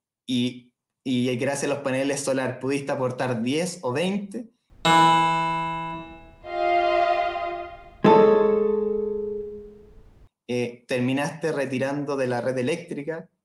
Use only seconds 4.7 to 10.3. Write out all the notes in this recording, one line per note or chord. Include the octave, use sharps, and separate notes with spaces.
E3
F4 G4 D#5 F5 C6
G#3 A4 C#5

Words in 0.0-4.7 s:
y, y gracias a los paneles solar pudiste aportar 10 o 20,